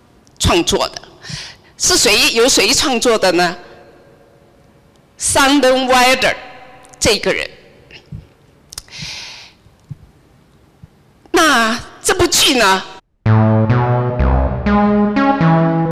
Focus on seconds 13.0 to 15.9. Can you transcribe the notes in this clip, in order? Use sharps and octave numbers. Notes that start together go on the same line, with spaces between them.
A2
B2
C2
G#3
C#4
E3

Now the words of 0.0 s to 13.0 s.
创作的是谁？由谁创作的呢 s u n d e n Wilder 这个人。那这部剧呢，